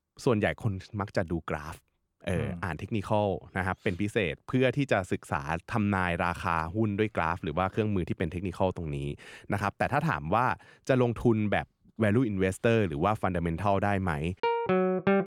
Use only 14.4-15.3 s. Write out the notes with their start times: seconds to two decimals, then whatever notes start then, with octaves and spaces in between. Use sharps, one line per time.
14.43 A#4
14.69 F#3
15.07 G3